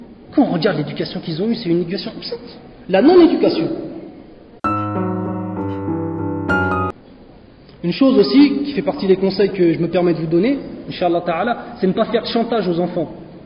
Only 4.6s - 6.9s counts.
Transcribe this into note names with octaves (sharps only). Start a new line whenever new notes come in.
G#2 E6
F#3
F#3
G2
E3
G2
F#2 F6
D#6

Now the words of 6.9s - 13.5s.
Une chose aussi qui fait partie des conseils que je me permets de vous donner, Inch'Allah Ta'ala, c'est ne pas faire de chantage aux enfants.